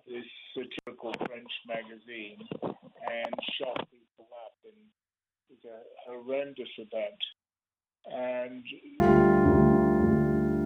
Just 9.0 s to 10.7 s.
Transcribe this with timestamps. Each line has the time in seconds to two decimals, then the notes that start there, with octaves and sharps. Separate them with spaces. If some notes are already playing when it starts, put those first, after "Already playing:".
Already playing: D2 D3 G3 F4
9.44 D2 D3 G3
9.99 D2 D3 G3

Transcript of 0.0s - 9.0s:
this satirical French magazine and shot people up. And it was a horrendous event. And